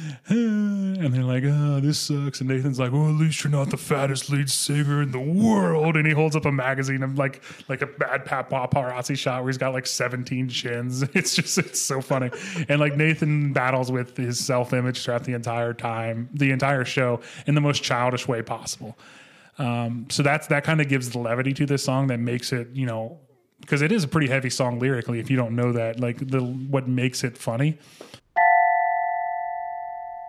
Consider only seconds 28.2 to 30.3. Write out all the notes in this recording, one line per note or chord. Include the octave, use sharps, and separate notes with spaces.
F5 F#5 A5 A6 B6